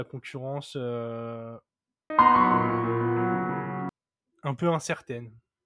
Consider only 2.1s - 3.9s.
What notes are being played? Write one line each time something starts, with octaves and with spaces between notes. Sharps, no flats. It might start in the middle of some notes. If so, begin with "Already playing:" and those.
Already playing: D#4
B3 A#5 C6
F#3 B5 C#6
A#2
A#2
A#2
B3
F#3
C#3
C#3
F#3